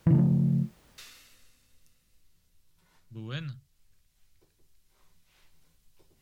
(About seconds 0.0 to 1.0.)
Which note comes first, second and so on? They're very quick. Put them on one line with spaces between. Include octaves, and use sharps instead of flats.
E3 C#3 A3 F3